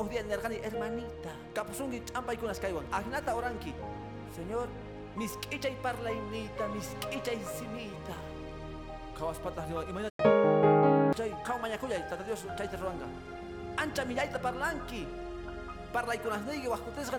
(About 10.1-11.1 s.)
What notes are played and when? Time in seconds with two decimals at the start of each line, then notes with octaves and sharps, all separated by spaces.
10.19 D#5
10.24 G#3 A#4 C#5
10.43 D#3
10.63 D#3 G#4
10.83 C#4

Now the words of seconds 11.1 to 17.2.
chay, kau mañakuya, tata Dios chay te ruanga. Ancha millaita parlanki. Parlay kunas nigi wakutesga